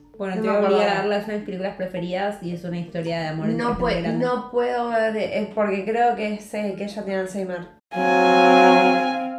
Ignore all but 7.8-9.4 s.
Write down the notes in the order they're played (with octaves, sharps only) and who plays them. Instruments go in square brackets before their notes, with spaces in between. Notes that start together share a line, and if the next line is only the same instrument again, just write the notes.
[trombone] F#3 [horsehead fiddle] C4 F5 [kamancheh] G#5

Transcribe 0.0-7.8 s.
Bueno, No te voy a obligar a es una de mis películas preferidas y es una historia de amor No, gente pue- grande. no puedo ver, eh, porque creo que es eh, que ella tiene Alzheimer.